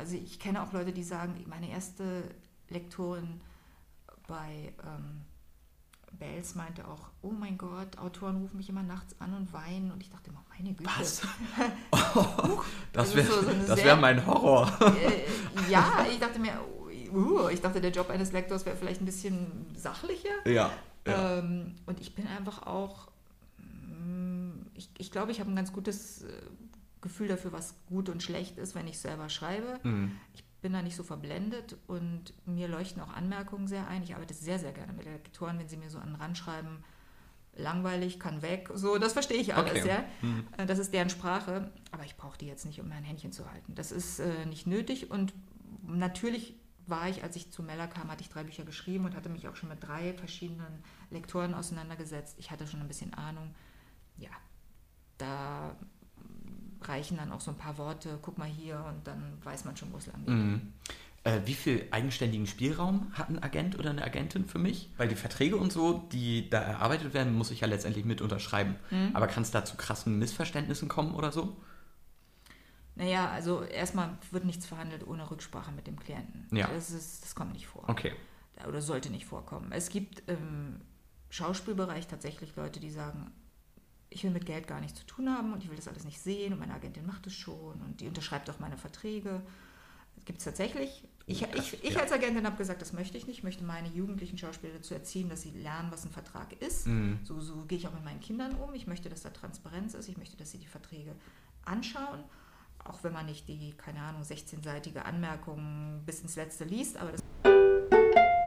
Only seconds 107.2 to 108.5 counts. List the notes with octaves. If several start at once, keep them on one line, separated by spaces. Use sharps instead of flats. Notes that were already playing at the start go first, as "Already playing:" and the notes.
G4 B4 D5
F#4 A4
F5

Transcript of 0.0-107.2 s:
Also ich kenne auch Leute, die sagen, meine erste Lektorin bei ähm, Bells meinte auch, oh mein Gott, Autoren rufen mich immer nachts an und weinen. Und ich dachte immer, meine Güte. Was? Huch, Das wäre so- wär mein Horror. äh, ja, ich dachte mir, uh, ich dachte, der Job eines Lektors wäre vielleicht ein bisschen sachlicher. Ja. ja. Ähm, und ich bin einfach auch, mm, ich, ich glaube, ich habe ein ganz gutes äh, Gefühl dafür, was gut und schlecht ist, wenn ich selber schreibe. Mhm. Ich bin da nicht so verblendet und mir leuchten auch Anmerkungen sehr ein. Ich arbeite sehr, sehr gerne mit Lektoren, wenn sie mir so an den Rand schreiben, langweilig, kann weg. So, das verstehe ich alles, Okay. ja. Mhm. Äh, Das ist deren Sprache, aber ich brauche die jetzt nicht, um mein Händchen zu halten. Das ist äh, nicht nötig und natürlich war ich, als ich zu Meller kam, hatte ich drei Bücher geschrieben und hatte mich auch schon mit drei verschiedenen Lektoren auseinandergesetzt. Ich hatte schon ein bisschen Ahnung. Ja, da reichen dann auch so ein paar Worte, guck mal hier und dann weiß man schon, wo es lang geht. Mhm. Äh, wie viel eigenständigen Spielraum hat ein Agent oder eine Agentin für mich? Weil die Verträge und so, die da erarbeitet werden, muss ich ja letztendlich mit unterschreiben. Mhm. Aber kann es da zu krassen Missverständnissen kommen oder so? Naja, also erstmal wird nichts verhandelt ohne Rücksprache mit dem Klienten. Ja. Das, ist, das kommt nicht vor. Okay. Oder sollte nicht vorkommen. Es gibt im Schauspielbereich tatsächlich Leute, die sagen, ich will mit Geld gar nichts zu tun haben und ich will das alles nicht sehen und meine Agentin macht es schon und die unterschreibt auch meine Verträge. Das gibt es tatsächlich. Ich, ich, ich als Agentin habe gesagt, das möchte ich nicht. Ich möchte meine jugendlichen Schauspieler dazu erziehen, dass sie lernen, was ein Vertrag ist. Mhm. So, so gehe ich auch mit meinen Kindern um. Ich möchte, dass da Transparenz ist. Ich möchte, dass sie die Verträge anschauen. Auch wenn man nicht die, keine Ahnung, 16-seitige Anmerkung bis ins Letzte liest, aber dass